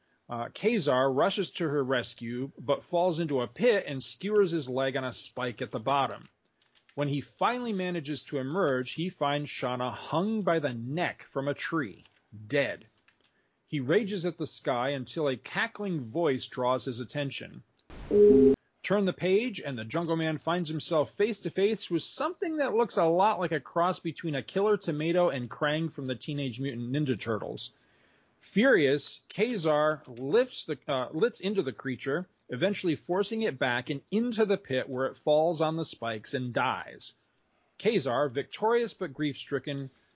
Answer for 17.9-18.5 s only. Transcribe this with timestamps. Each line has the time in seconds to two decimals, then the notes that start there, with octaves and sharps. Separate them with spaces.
18.11 G#3
18.29 C3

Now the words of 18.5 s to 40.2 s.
Turn the page, and the Jungle Man finds himself face to face with something that looks a lot like a cross between a killer tomato and Krang from the Teenage Mutant Ninja Turtles. Furious, Kazar lifts the uh, lifts into the creature, eventually forcing it back and into the pit where it falls on the spikes and dies. Kazar, victorious but grief-stricken,